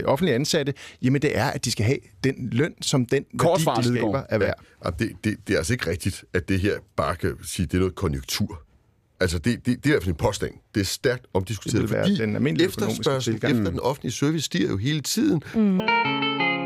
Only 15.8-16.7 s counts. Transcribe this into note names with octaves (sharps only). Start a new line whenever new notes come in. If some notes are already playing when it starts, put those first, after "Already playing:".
Already playing: F#3 A3
A#4
C#3 A4
A4
F3 G#4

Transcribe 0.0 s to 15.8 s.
offentlige ansatte, jamen det er, at de skal have den løn, som den værdi, de skaber, er værd. Ja, det, det, det er altså ikke rigtigt, at det her bare kan sige, at det er noget konjunktur. Altså, det, det, det er i hvert fald en påstand. Det er stærkt omdiskuteret, Det fordi den almindelige økonomiske efterspørgselen tilgang. efter den offentlige service stiger jo hele tiden, mm.